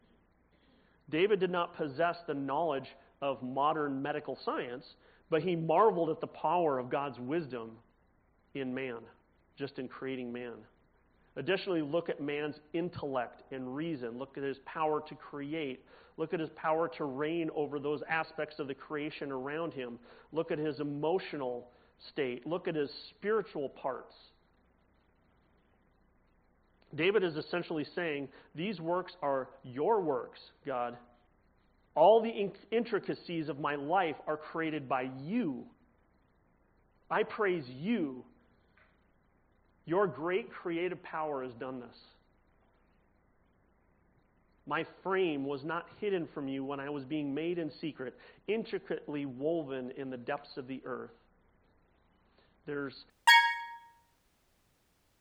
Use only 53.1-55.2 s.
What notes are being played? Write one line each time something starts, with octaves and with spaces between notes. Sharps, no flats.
A#5 G#6 C#7